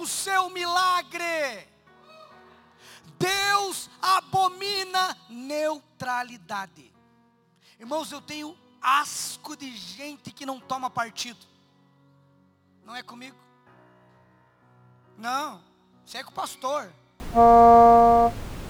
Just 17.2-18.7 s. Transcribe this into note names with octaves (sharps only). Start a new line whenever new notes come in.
A#3